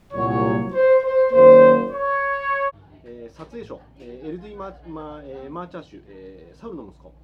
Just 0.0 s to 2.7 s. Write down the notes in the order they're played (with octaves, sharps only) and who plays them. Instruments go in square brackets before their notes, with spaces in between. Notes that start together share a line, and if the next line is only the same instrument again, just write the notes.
[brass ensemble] C2 A#2 F#3 C#5
C5
C5
F#2 D#3 F#3 A#3 C5
C#5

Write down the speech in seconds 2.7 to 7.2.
えー撮影賞、えーエルデーイ・マえーマーチャーシュ、えーサウルの息子。